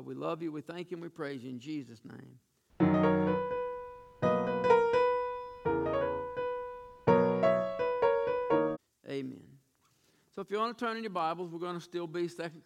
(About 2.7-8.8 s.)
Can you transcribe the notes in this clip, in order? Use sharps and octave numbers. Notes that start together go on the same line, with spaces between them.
F#2 D#3 F#3
D#5
A#4 C#5
B4
B4
B2 F#3 A#3 B4 D#5
B4
B4
A#4
B4
E2 C#3 E3 A#4
D#5
C#5
B4
B4
B2 F#3 B3 A#4 C#5
C#5 E5
B4
A#4 C#5
B4
D#3 A#3 D#4 A#4 C#5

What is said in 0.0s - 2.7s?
We love you, we thank you, and we praise you in Jesus' name.